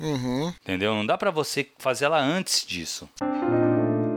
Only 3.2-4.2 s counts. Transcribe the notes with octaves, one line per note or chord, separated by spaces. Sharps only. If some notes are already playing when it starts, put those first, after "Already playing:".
C4 D4
F4
A#2 D#4
D4
A3